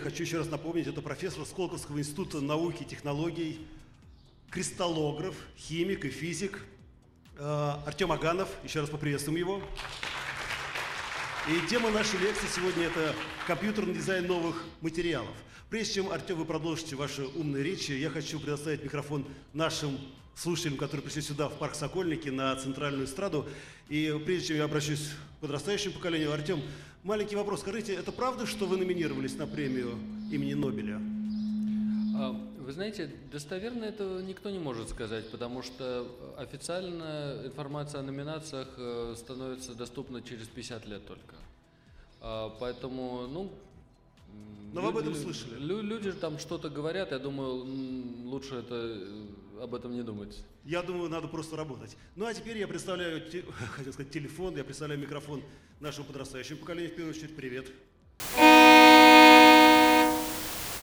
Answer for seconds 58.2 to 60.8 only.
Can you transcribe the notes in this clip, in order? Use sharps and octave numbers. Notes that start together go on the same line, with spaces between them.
B3 D#4